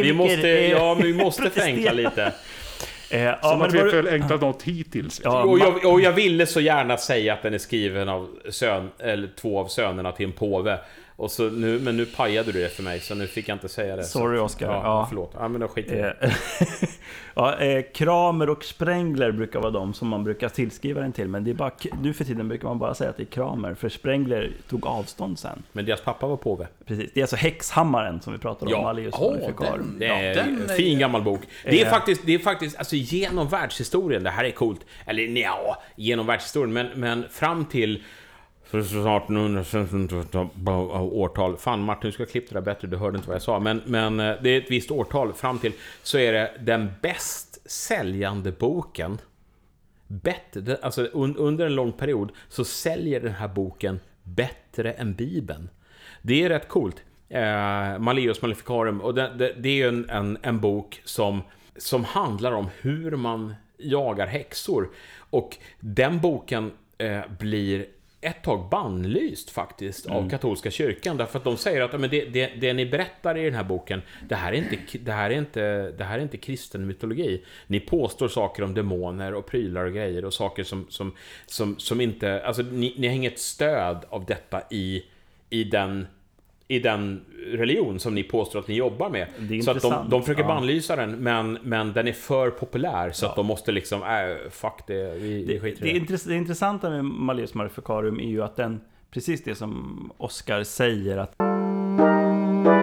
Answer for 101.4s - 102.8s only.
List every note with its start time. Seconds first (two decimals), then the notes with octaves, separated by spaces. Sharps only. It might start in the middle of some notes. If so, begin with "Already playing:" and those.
Already playing: G3 F4 A4 D5
101.98 D#4 G4 A#4
102.65 E4 G#4 B4 D5